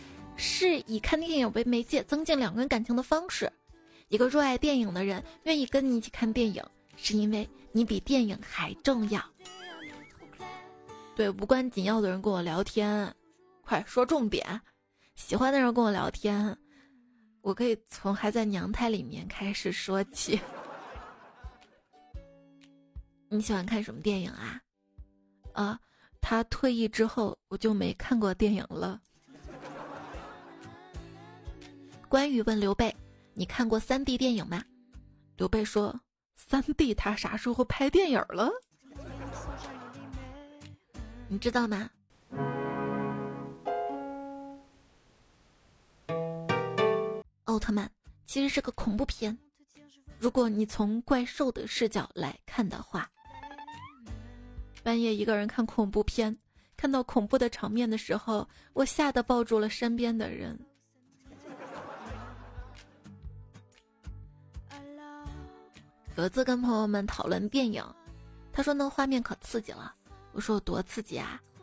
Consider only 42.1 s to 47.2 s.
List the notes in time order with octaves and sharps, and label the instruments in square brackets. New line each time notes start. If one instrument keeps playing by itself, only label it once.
[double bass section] E2 C#3 G#3 B3
[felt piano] G#4 B4 C5 F5
C#4 C#5
[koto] E3
B2 G4 A#4
G3 A3 D5